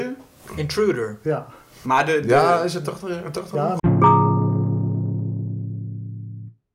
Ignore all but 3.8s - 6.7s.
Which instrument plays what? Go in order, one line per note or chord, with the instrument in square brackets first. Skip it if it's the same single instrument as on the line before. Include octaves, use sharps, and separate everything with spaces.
[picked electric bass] A2 C#3 F3
[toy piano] G#4 A#5 D#6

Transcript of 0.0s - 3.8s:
eentje. Intruder. Ja, Maar, de, de- Ja, is het 80 jaren 80 ja nog?